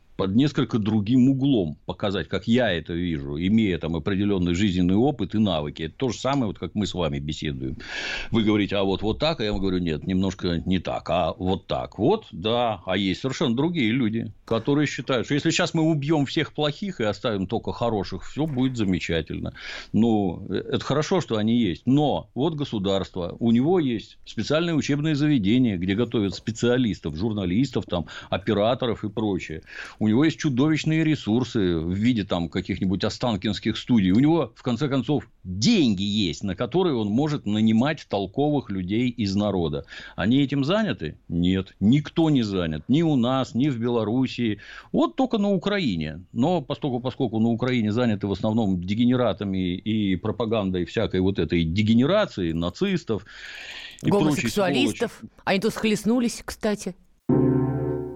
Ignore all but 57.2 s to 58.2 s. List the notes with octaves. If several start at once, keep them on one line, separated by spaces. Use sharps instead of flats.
D2 C3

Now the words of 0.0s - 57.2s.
под несколько другим углом показать, как я это вижу, имея там определенный жизненный опыт и навыки. Это то же самое, вот как мы с вами беседуем. Вы говорите, а вот, вот так, а я вам говорю, нет, немножко не так, а вот так. Вот, да, а есть совершенно другие люди, которые считают, что если сейчас мы убьем всех плохих и оставим только хороших, все будет замечательно. Ну, это хорошо, что они есть, но вот государство, у него есть специальные учебные заведения, где готовят специалистов, журналистов, там, операторов и прочее у него есть чудовищные ресурсы в виде там каких-нибудь останкинских студий. У него, в конце концов, деньги есть, на которые он может нанимать толковых людей из народа. Они этим заняты? Нет. Никто не занят. Ни у нас, ни в Белоруссии. Вот только на Украине. Но поскольку, поскольку на Украине заняты в основном дегенератами и пропагандой всякой вот этой дегенерации, нацистов и Гомосексуалистов. Они тут схлестнулись, кстати.